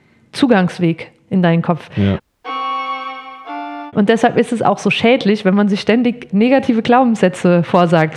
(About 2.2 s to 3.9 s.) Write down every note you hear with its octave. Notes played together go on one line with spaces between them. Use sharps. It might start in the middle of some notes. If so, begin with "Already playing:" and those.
C4 C#6
D4 F5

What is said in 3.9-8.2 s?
Und deshalb ist es auch so schädlich, wenn man sich ständig negative Glaubenssätze vorsagt.